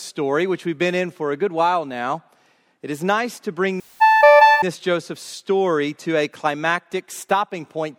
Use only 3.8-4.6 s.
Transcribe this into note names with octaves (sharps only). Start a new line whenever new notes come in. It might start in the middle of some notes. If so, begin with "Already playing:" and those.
A5
D5
A5